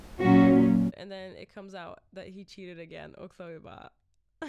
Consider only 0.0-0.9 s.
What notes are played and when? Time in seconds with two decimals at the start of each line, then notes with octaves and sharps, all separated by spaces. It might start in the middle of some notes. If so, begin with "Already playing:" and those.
0.20 A#2 F#3 C#4 F#4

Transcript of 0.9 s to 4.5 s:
And then it comes out that he cheated again. Bara,